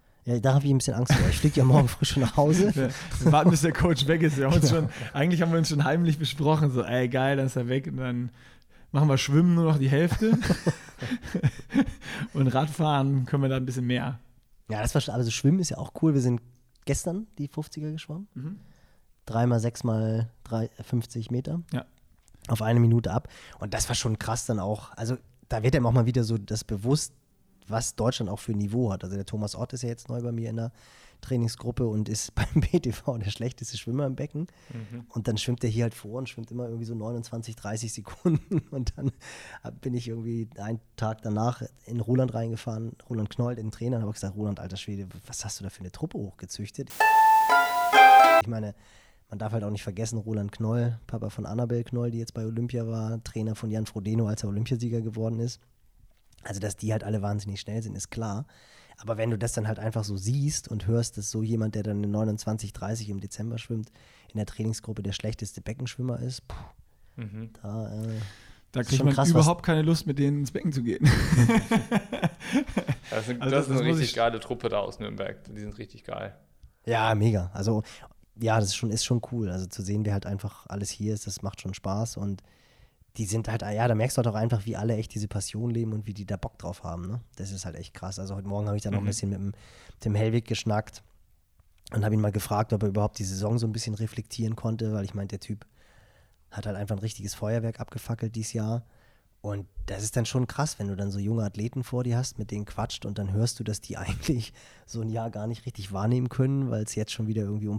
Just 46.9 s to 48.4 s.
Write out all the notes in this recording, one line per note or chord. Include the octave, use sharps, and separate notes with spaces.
A5
F5 B5
G#4 C5 F5 G5
E4 E5